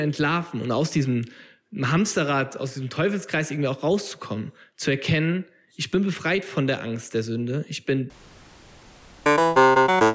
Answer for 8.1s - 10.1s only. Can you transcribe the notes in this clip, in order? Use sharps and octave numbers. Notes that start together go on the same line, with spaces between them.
D3
E3
C3
C3
F#3
A2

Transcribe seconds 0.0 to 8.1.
entlarven und aus diesem Hamsterrad, aus diesem Teufelskreis irgendwie auch rauszukommen, zu erkennen, ich bin befreit von der Angst der Sünde, ich bin